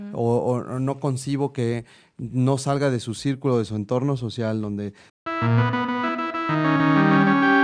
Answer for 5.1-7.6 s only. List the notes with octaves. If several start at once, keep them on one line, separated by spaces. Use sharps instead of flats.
E4
A#2
B3
B3
B3
E4
E4
E4
D#3
C#4
D#3
G3
C#4
C#4
G4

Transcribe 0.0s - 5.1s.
o- o no concibo que no salga de su círculo, de su entorno social, donde